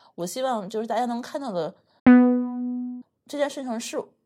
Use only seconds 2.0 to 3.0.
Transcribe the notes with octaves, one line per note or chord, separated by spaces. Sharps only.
B3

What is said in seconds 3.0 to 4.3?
这件事情是